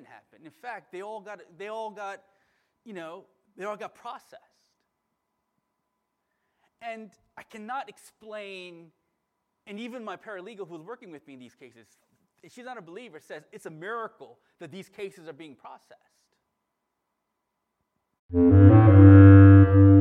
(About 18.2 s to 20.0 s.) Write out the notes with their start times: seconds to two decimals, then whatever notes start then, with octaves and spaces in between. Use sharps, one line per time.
18.32 F2
18.50 G2
18.70 A2
18.88 G2
19.65 G2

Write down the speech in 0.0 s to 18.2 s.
happen. In fact, they all got, they all got, you know, they all got processed. And I cannot explain, and even my paralegal who's working with me in these cases, she's not a believer, says it's a miracle that these cases are being processed.